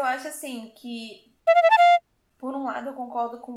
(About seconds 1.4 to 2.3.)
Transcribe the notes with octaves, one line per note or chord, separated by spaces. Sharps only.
E5
F5
E5
A5
F5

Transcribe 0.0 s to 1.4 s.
acho assim que,